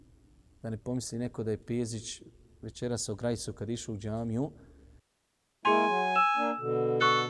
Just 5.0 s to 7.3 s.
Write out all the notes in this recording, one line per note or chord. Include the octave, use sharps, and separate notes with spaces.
G#3 A#3 E4 G#4 G#5 C6
F#3
E6 E7
A#3 D4
B2 D3
A4 C#6 F#6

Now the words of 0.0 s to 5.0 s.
da ne pomisli neko da je Pezić večera sa ograjicom kad išao u džamiju,